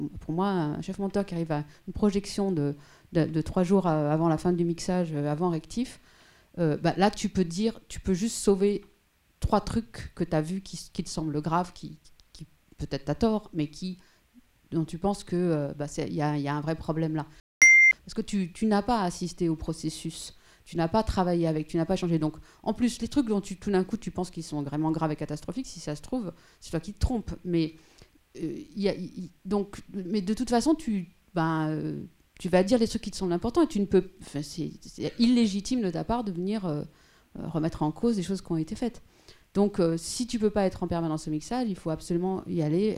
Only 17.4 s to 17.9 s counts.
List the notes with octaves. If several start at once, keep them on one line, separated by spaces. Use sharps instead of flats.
C7